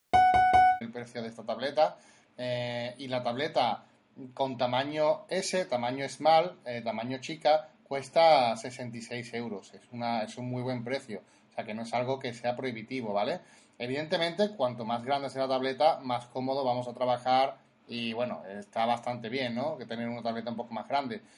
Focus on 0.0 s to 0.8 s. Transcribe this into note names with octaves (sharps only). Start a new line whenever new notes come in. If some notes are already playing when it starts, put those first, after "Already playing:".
F#5
F#5
F#5